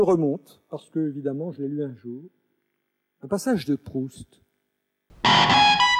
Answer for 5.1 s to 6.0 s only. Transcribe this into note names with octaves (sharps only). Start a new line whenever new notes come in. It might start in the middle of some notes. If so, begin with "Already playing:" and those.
D#2 B2
F2 G#5
B5